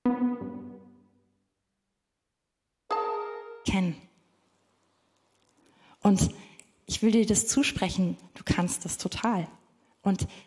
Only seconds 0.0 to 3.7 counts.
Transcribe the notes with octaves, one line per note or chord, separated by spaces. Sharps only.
B3
G2
G#4 A#4 A5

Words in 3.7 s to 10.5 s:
kennen. Und ich will dir das zusprechen, du kannst das total. Und